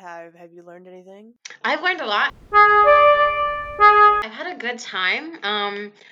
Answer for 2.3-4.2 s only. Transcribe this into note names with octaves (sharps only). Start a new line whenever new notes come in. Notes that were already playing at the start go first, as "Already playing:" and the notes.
G#4
D5
G#4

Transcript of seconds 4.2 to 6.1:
I've had a good time. Um,